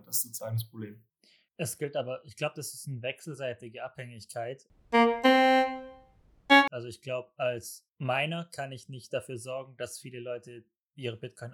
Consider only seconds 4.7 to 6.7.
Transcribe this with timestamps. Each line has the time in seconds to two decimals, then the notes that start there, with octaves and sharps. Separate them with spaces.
4.94 A#3
5.24 C4
6.50 C#4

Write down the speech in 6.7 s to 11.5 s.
Also ich glaube, als Miner kann ich nicht dafür sorgen, dass viele Leute ihre Bitcoin